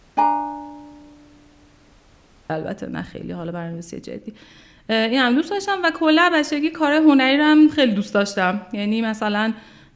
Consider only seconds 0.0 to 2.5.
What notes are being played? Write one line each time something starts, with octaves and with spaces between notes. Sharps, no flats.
D4 G#5 A#5